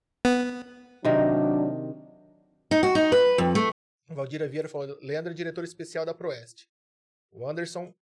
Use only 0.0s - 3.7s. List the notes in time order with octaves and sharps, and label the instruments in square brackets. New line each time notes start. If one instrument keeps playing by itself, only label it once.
[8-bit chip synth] B3
[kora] C3 D#3 A#4 [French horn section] F#3 D4
[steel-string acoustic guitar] D#4
F#4
D#4
B4
F2
A3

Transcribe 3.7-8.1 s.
O Valdira Vieira falou. Leandro é diretor especial da Proeste. O Anderson